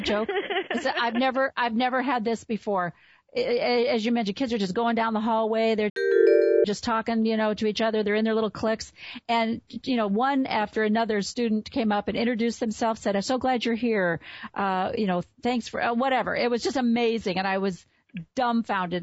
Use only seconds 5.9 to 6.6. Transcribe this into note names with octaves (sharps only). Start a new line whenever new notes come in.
G4 A#4
F4 A4
A#4 D5
A#4 D5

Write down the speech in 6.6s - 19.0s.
just talking, you know, to each other. They're in their little cliques. And, you know, one after another student came up and introduced themselves, said, I'm so glad you're here. Uh, you know, thanks for, uh, whatever. It was just amazing. And I was dumbfounded